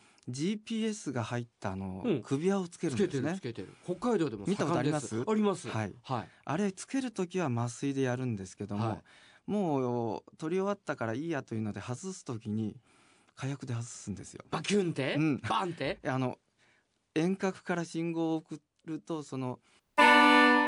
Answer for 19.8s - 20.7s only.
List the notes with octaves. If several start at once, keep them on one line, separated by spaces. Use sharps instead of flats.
B3 D4 A#5 B5